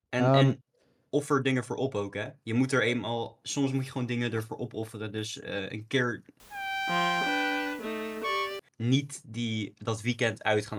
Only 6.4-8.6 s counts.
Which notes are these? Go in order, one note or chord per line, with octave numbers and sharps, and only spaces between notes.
G5
F3 C6
D4 B4
A3 D#4
G4 D5 C#6